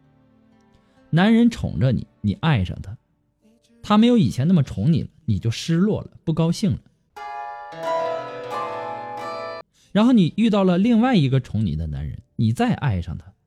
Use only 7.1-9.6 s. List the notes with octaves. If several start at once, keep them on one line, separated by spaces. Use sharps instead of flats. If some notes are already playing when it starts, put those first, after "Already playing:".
G#4 B4 D5 F5
E3
D3 B4 F5 B5
B2
C3
B2
B2
A2 G#4 D5 A5 C6
B2
A2 E4 B4 D5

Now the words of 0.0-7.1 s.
男人宠着你，你爱上他，他没有以前那么宠你了，你就失落了，不高兴了，